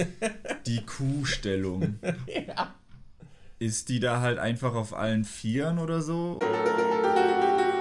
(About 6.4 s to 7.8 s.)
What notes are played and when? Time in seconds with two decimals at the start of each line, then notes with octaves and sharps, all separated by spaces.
6.41 A2 F#3 A3 A#4
6.53 A4
6.66 A#4
6.78 A#4
6.91 A4
7.04 G4
7.16 F#4
7.28 F#4
7.42 G4
7.58 F#4